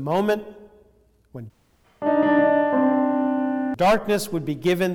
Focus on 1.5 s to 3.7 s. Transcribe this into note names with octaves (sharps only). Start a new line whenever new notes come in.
D4
D#4
D4
D4
C4